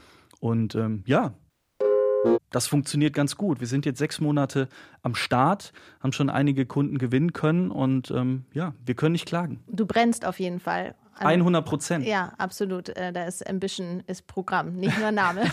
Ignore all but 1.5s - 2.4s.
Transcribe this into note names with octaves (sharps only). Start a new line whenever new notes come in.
G#4 C5
A#2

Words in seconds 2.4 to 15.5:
das funktioniert ganz gut. Wir sind jetzt sechs Monate am Start, haben schon einige Kunden gewinnen können und ähm, ja, wir können nicht klagen. Du brennst auf jeden Fall. 100 Prozent. Ja, absolut. Äh, da ist Ambition ist Programm, nicht nur Name.